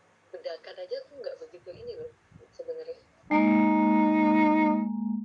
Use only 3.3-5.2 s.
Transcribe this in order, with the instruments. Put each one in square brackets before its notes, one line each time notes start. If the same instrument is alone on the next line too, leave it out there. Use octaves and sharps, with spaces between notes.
[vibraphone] G#3 A#3 [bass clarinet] D#4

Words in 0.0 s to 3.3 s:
bedakan aja aku nggak begitu ini loh sebenarnya.